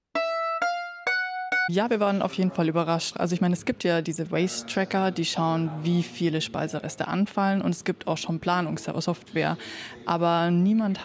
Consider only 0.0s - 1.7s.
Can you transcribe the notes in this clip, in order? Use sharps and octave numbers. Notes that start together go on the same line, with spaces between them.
E5
F5
F#5
F#5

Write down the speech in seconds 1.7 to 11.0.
ja, wir waren auf jeden Fall überrascht. Also ich meine, es gibt ja diese Waste Tracker, die schauen, wie viele Speisereste anfallen und es gibt auch schon Planungssoftware. Aber niemand